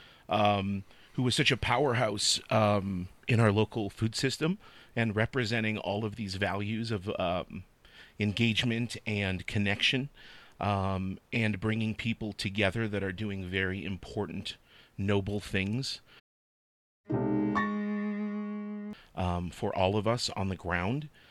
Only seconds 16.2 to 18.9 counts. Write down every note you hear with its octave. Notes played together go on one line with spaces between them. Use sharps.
B1 C3 G#3 D#4
C#6 A6 A#6